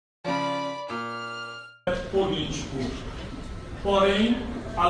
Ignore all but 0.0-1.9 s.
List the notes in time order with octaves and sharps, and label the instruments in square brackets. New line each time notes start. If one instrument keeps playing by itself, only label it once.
[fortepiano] C#3 F3 [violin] D5 B5
[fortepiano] A#2 [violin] F6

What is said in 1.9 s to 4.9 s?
é político. Porém, a